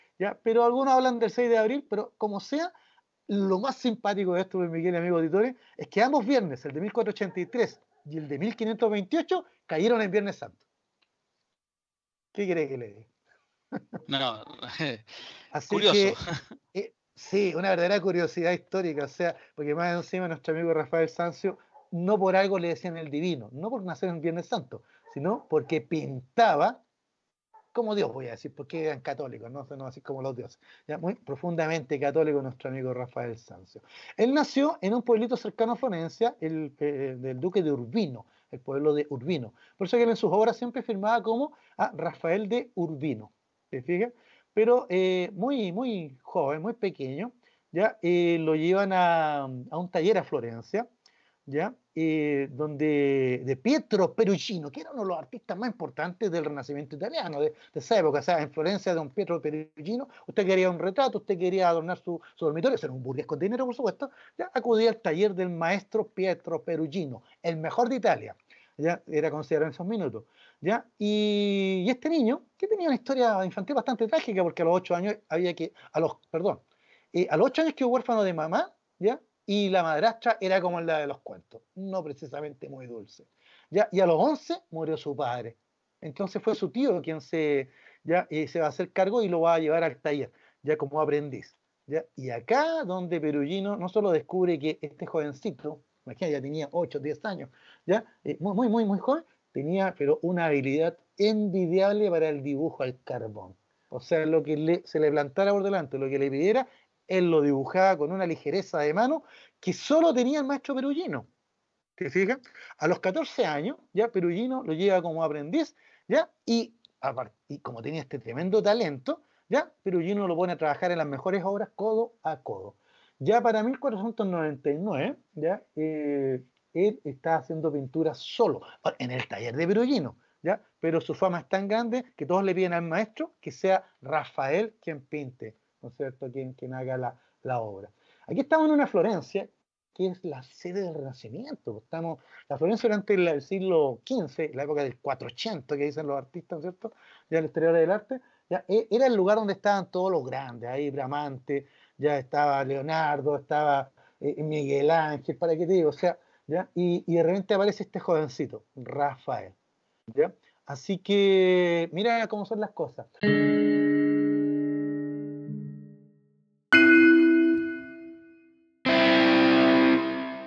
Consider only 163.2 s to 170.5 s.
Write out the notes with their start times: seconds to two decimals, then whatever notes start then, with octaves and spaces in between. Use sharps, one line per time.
163.23 D3 G#3
166.73 C4 E4 F#6 C7 D#7
168.86 C4 E4